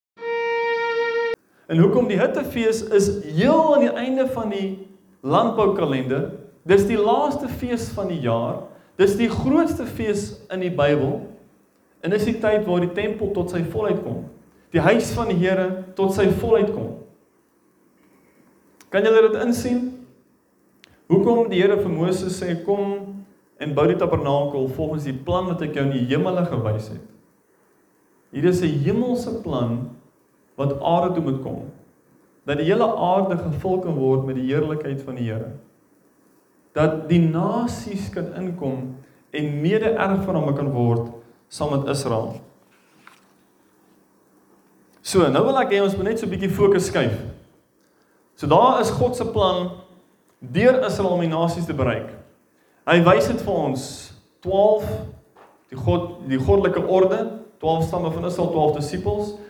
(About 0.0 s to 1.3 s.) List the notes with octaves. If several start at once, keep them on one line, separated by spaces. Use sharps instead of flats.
A#4